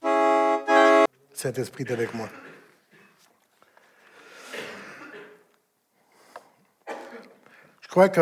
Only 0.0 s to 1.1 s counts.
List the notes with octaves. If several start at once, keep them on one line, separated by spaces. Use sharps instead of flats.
C#4 E4 G#4
C#4 E4 G#4 G#5
G5
G#5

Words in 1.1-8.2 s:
Saint-Esprit est avec moi. Crois que